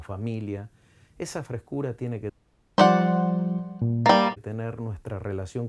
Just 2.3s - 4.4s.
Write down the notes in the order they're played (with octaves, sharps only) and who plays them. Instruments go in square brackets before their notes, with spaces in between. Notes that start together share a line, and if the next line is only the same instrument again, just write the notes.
[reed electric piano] F3 G3 [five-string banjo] C5 D5 F#5
[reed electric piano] A#2
[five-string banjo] G3 A#3 [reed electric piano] A6